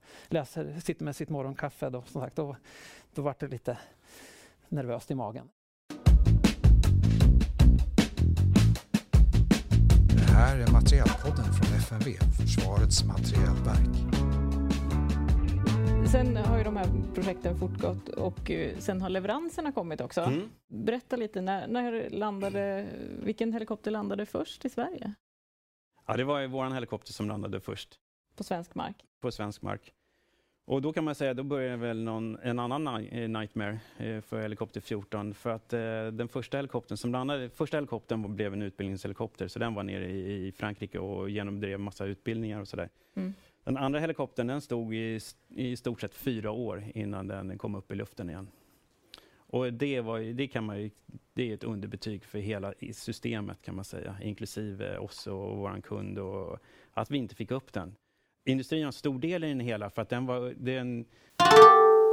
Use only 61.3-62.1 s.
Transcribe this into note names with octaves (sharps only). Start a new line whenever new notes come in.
F4
F#4
A4
G4
A4